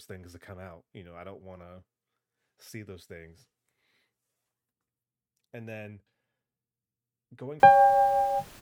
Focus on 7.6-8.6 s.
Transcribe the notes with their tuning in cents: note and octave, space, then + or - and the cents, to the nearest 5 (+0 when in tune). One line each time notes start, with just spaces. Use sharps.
C#5 +15 G5 +30